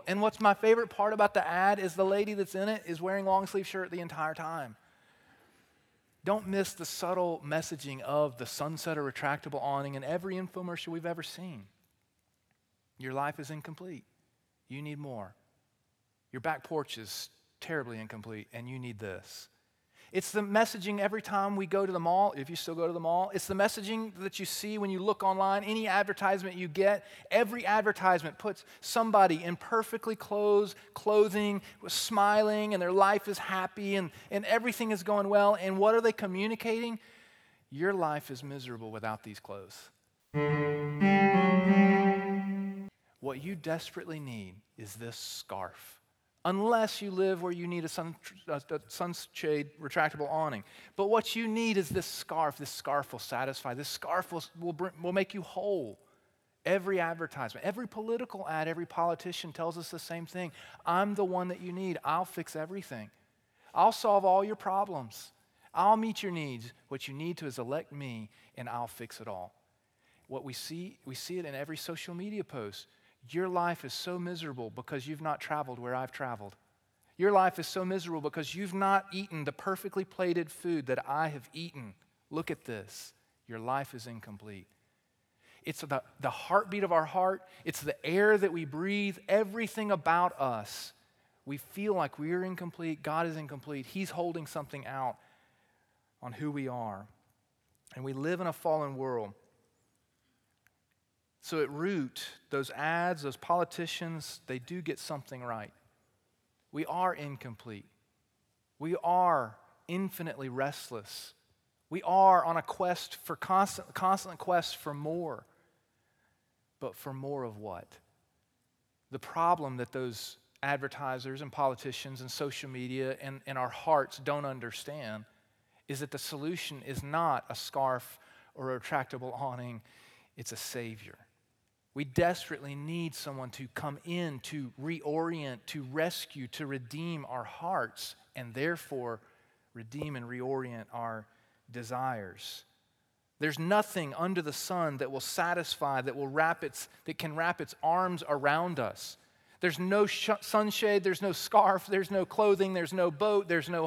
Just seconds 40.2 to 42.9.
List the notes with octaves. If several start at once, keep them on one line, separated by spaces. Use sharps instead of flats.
D3
G3
F#3
G3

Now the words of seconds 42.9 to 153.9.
What you desperately need is this scarf unless you live where you need a, sun, a sunshade retractable awning. But what you need is this scarf. This scarf will satisfy. This scarf will, will, bring, will make you whole. Every advertisement, every political ad, every politician tells us the same thing. I'm the one that you need. I'll fix everything. I'll solve all your problems. I'll meet your needs. What you need to is elect me, and I'll fix it all. What we see, we see it in every social media post. Your life is so miserable because you've not traveled where I've traveled. Your life is so miserable because you've not eaten the perfectly plated food that I have eaten. Look at this. Your life is incomplete. It's the, the heartbeat of our heart, it's the air that we breathe, everything about us. We feel like we're incomplete. God is incomplete. He's holding something out on who we are. And we live in a fallen world. So at root, those ads, those politicians, they do get something right. We are incomplete. We are infinitely restless. We are on a quest for constant, constant quest for more. But for more of what? The problem that those advertisers and politicians and social media and, and our hearts don't understand is that the solution is not a scarf or a retractable awning, it's a Savior. We desperately need someone to come in, to reorient, to rescue, to redeem our hearts, and therefore redeem and reorient our desires. There's nothing under the sun that will satisfy, that will wrap its, that can wrap its arms around us. There's no sh- sunshade, there's no scarf, there's no clothing, there's no boat, there's no